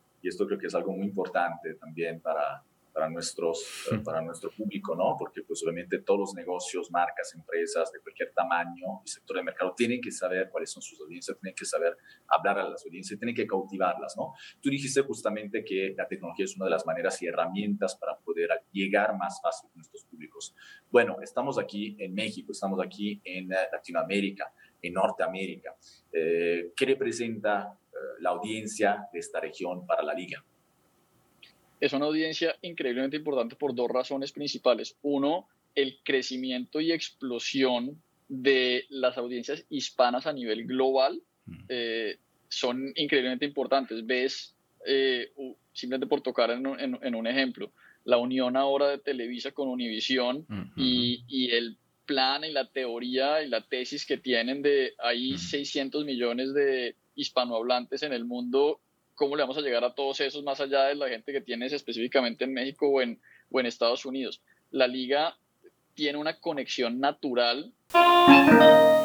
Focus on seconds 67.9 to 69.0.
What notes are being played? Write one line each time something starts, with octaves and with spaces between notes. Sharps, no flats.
F4
C#4 G#5 A5
A#3 D#4
D#5